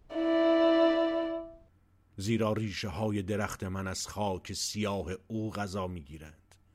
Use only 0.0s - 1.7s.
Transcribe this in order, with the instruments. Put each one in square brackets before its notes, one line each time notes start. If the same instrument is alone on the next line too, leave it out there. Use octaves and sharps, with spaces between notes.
[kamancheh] E4 D5